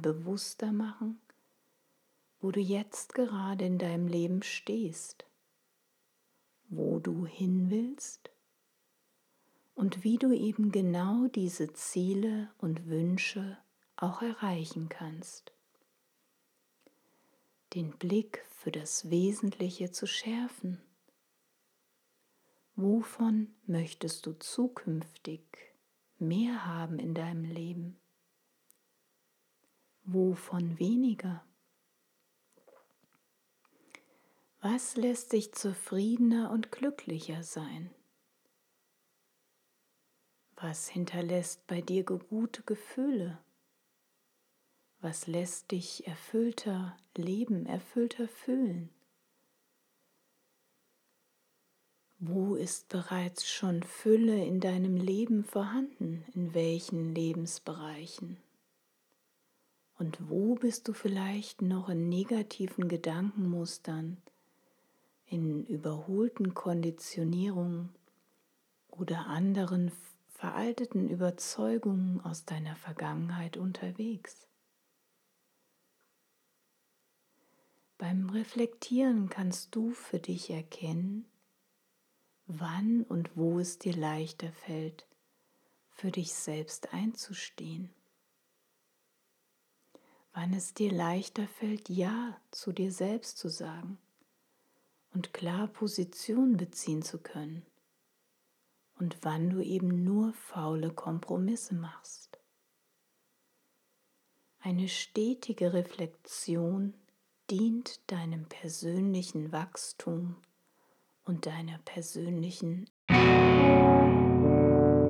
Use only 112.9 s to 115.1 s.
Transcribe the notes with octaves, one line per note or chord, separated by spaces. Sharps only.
F2 B2 F#4
C#4
D3